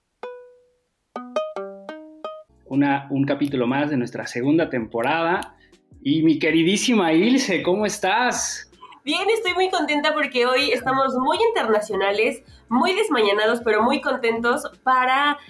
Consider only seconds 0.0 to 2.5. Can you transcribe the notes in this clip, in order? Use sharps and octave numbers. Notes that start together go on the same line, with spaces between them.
B4
B3
D#5
G3
D#4
D#5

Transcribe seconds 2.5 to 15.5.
un capítulo más de nuestra segunda temporada. Y mi queridísima Ilse, ¿cómo estás? Bien, estoy muy contenta porque hoy estamos muy internacionales, muy desmañanados, pero muy contentos para